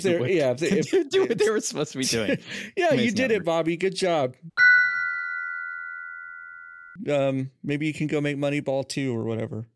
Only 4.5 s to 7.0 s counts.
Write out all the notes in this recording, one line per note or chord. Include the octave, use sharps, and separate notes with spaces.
F6 F#6 B6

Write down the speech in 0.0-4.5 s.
do, what, yeah, if, they, if, do what they were supposed to be doing. yeah, you did number. it, Bobby. Good job.